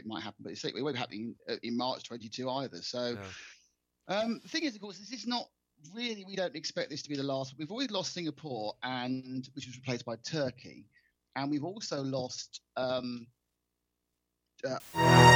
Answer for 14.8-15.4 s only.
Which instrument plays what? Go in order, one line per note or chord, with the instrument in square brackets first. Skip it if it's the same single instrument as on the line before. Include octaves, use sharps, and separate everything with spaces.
[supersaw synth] E2 B2 A#5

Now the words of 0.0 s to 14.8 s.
it might happen, but it's, it won't be happening in, in March 22 either. So No. um, the thing is, of course, this is not really. We don't expect this to be the last. We've always lost Singapore, and which was replaced by Turkey, and we've also lost um, uh,